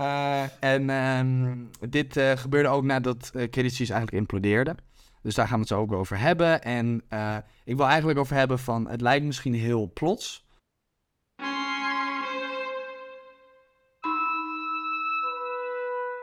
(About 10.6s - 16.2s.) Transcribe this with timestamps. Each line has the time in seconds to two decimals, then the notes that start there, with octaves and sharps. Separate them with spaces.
11.40 C#4 C6
12.23 C5
14.04 D#4 B5 E6
15.24 B4